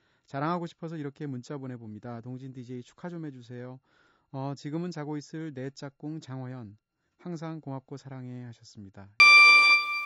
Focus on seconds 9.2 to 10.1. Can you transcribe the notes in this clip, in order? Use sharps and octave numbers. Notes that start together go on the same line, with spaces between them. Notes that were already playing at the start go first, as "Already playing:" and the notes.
Already playing: D6